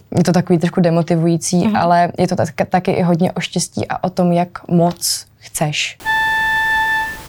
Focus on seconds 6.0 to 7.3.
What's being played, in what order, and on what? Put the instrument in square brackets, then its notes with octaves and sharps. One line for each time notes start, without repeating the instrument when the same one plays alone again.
[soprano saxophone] A5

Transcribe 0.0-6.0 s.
je to takový trošku demotivující, mm-hmm. ale je to tak, taky i hodně o štěstí a o tom, jak moc chceš